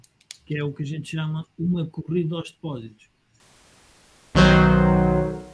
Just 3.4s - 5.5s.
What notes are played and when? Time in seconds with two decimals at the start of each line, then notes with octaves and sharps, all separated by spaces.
4.35 B1 D#3 F#3 C5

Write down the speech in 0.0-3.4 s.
que é o que a gente chama uma corrida aos depósitos.